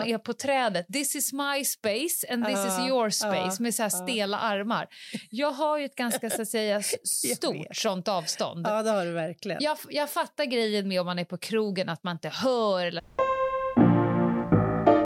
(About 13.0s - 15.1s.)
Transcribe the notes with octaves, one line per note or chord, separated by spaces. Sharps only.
C5
A#2 D3 F3
A1
D#4 F4 A4 D5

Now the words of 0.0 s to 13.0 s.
de är på trädet. This is my space and this Ja, is your space, ja, med så här stela armar. Jag har ju ett ganska så att säga, stort sånt avstånd. Ja, det har du verkligen. Jag, jag fattar grejen med om man är på krogen, att man inte hör eller